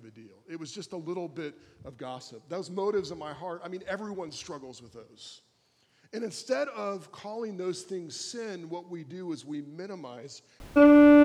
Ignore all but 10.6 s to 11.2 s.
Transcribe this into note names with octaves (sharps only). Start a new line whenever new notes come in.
D4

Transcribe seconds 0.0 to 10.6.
a deal. It was just a little bit of gossip. Those motives in my heart, I mean, everyone struggles with those. And instead of calling those things sin, what we do is we minimize